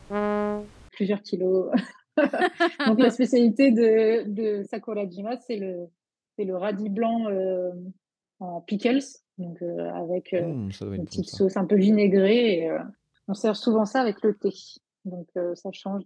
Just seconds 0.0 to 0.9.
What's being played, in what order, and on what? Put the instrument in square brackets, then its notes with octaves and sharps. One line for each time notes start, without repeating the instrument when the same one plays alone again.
[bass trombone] G#3